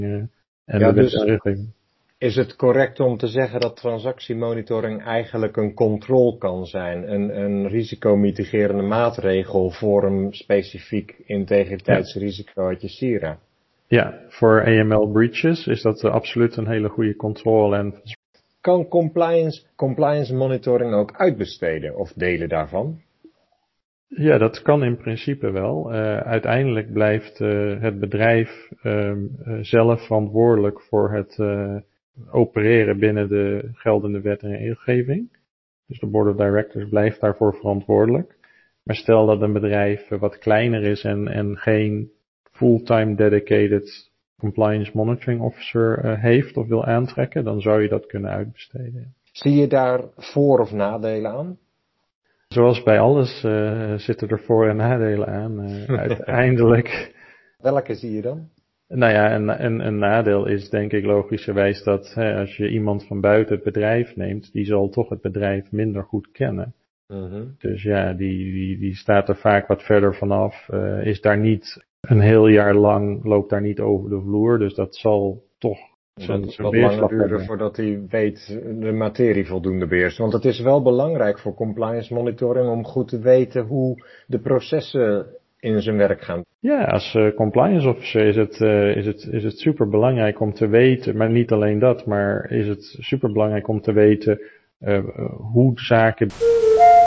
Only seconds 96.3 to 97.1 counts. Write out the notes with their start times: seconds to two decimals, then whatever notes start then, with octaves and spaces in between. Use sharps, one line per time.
96.41 A#4
96.60 A4
96.78 F5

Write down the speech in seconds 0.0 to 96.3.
eh, en Ja, de dus-. Is het correct om te zeggen dat transactiemonitoring eigenlijk een controle kan zijn? Een, een risicomitigerende maatregel voor een specifiek integriteitsrisico uit je Sira? Ja, voor AML breaches is dat eh, absoluut een hele goede controle. En Kan compliance, compliance monitoring ook uitbesteden of delen daarvan? ja, dat kan in principe wel. Eh, uiteindelijk blijft eh, het bedrijf ehm, eh, zelf verantwoordelijk voor het opereren binnen de geldende wet en regelgeving. Dus de board of directors blijft daarvoor verantwoordelijk. Maar stel dat een bedrijf wat kleiner is en, en geen fulltime dedicated compliance monitoring officer eh, heeft of wil aantrekken, dan zou je dat kunnen uitbesteden. Zie je daar voor- of nadelen aan? Zoals bij alles eh, zitten er voor- en nadelen aan. Eh, uiteindelijk, Welke zie je dan? nou ja, een, een, een nadeel is denk ik logischerwijs dat hè, als je iemand van buiten het bedrijf neemt, die zal toch het bedrijf minder goed kennen. Mhm. Dus ja, die, die, die staat er vaak wat verder vanaf, is daar niet een heel jaar lang, loopt daar niet over de vloer, dus dat zal toch zijn, Wat, zijn langer duren voordat hij weet de materie voldoende beheerst. Want het is wel belangrijk voor compliance monitoring om goed te weten hoe de processen in zijn werk gaan. Ja, als eh, compliance officer is het, eh, is, het, is het super belangrijk om te weten, maar niet alleen dat, maar is het super belangrijk om te weten eh, hoe zaken